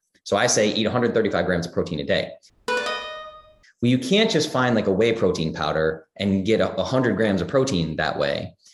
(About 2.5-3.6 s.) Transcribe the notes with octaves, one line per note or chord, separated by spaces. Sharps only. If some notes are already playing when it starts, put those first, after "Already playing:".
B4
D5
D#5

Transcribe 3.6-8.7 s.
Well, you can't just find like a whey protein powder and get 100 grams of protein that way